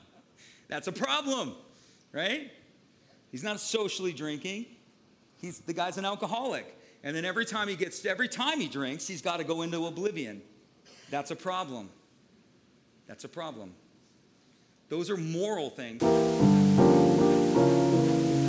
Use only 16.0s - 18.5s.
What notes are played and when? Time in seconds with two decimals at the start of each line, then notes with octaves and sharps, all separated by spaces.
16.01 E3 A#3 E4 G4 A#4
16.40 G2 D3 G3
16.78 D3 F3 A#3 C#4 G4
17.16 F3 A#3 D4 G4
17.55 C#3 F3 C#4 E4 A#4
17.92 C#3 E3 A#3
18.31 C#3 E3